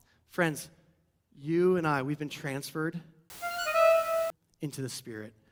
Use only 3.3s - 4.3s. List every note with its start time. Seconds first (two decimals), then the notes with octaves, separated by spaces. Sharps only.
3.42 F5
3.50 F6
3.58 F#6
3.66 D#5
3.74 E5